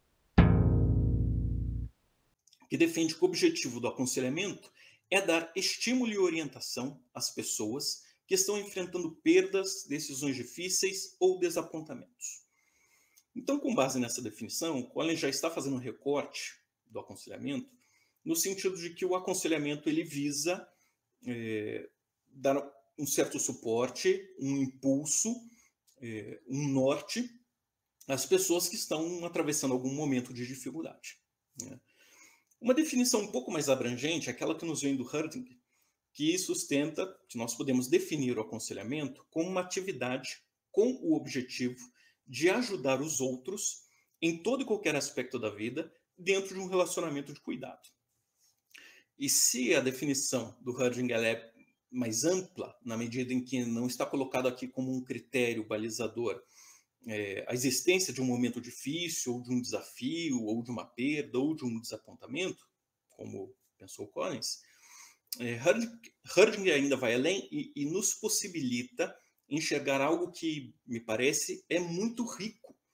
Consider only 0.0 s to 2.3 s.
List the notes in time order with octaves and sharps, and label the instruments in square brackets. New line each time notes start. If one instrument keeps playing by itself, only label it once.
[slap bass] A#1 F2 G#2 D#3